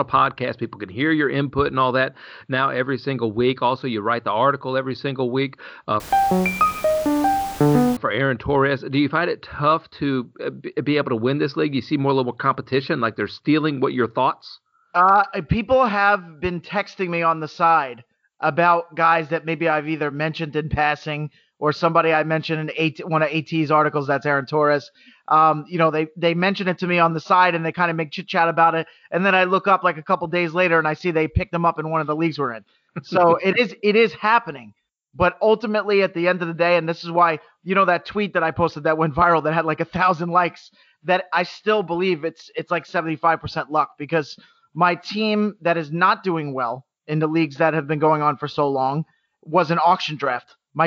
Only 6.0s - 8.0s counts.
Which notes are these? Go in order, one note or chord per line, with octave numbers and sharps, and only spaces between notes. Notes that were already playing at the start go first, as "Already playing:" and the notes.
G5
F#3
D7
D#6
D#5
D4
G5
D3
B3